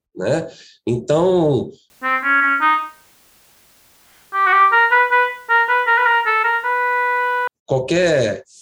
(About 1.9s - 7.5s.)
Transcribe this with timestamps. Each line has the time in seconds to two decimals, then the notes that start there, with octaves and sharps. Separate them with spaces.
2.03 C4
2.23 C#4
2.41 C#4
2.61 D#4
4.33 G4
4.47 F#4
4.53 G4
4.72 A#4
4.91 B4
5.11 B4
5.49 A#4
5.68 B4
5.87 A#4
5.98 B4
6.07 A#4
6.26 A4
6.44 A#4
6.64 B4